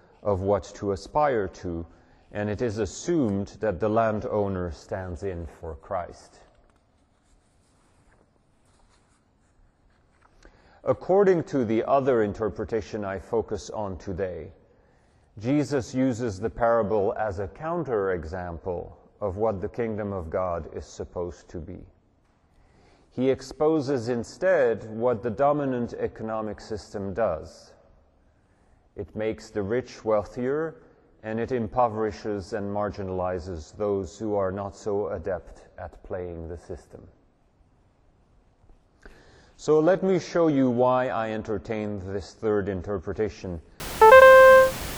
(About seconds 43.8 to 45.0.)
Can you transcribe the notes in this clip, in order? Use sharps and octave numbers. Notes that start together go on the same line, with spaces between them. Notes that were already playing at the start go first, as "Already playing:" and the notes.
A4
C5
C5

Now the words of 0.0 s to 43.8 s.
of what to aspire to, and it is assumed that the landowner stands in for Christ. According to the other interpretation I focus on today, Jesus uses the parable as a counterexample of what the kingdom of God is supposed to be. He exposes instead what the dominant economic system does. It makes the rich wealthier and it impoverishes and marginalizes those who are not so adept at playing the system. So let me show you why I entertain this third interpretation